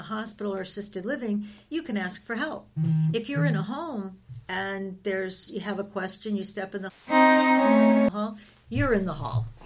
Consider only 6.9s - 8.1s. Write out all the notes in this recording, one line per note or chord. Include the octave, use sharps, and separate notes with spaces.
C4 D#4
A3 C#4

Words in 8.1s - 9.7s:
hall, you're in the hall.